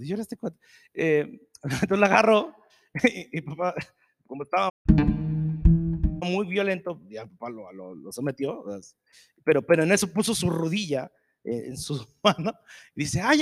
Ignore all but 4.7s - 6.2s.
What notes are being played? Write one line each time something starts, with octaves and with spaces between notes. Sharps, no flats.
D#3
D3
D#3
E3
D#3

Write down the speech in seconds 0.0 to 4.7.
yo era este cuate. Eh, entonces la agarró y, papá, como estaba